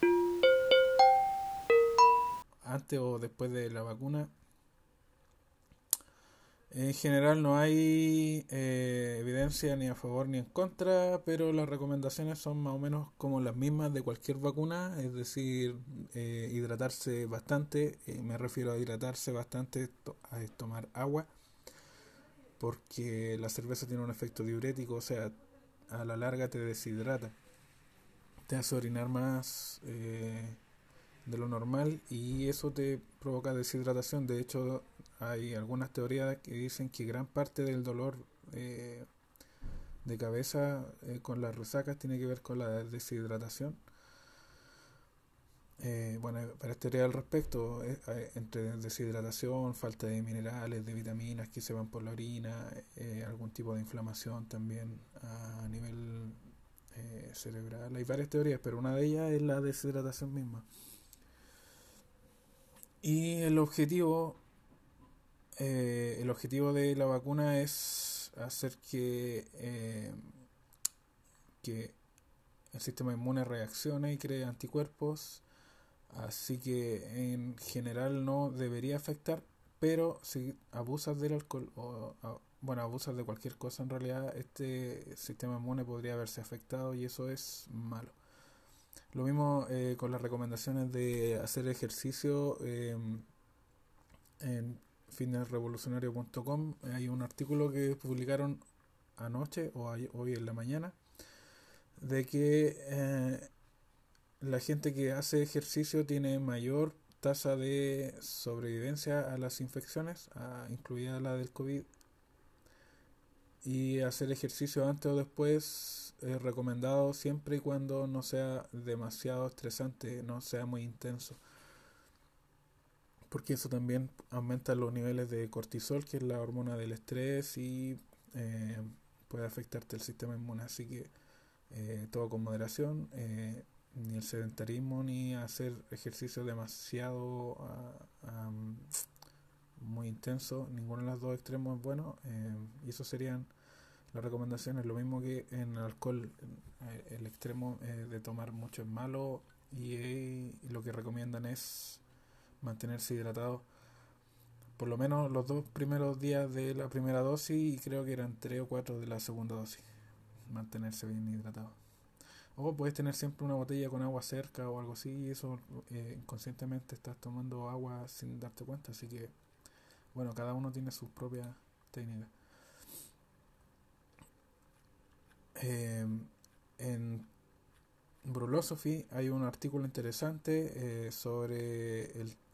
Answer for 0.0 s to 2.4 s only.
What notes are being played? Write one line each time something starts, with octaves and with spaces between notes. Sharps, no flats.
F4
C5
C5
G5
A#4
B5